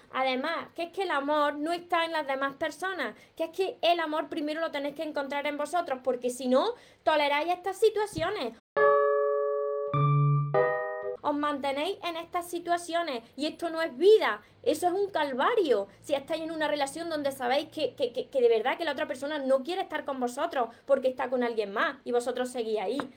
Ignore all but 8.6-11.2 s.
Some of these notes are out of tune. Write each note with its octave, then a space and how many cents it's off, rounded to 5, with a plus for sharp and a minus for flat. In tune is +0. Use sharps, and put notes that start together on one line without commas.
G#4 +45 C#5 +45 D6 +0
D3 -40 D6 +0
G4 +35 B4 +0 D#5 +0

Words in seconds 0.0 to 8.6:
Además, que es que el amor no está en las demás personas, que es que el amor primero lo tenéis que encontrar en vosotros, porque si no, toleráis estas situaciones,